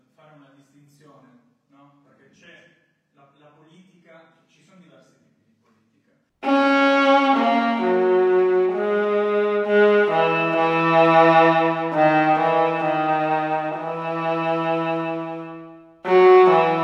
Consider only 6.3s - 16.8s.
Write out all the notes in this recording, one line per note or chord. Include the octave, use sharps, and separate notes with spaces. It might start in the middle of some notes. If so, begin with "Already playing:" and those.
C#4
A#3
F#3
G#3
G#3
E3
E3
D#3
E3
D#3
E3
F#3
E3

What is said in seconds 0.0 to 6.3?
fare una distinzione, no? Perché c'è la, la politica, ci sono diversi tipi di politica.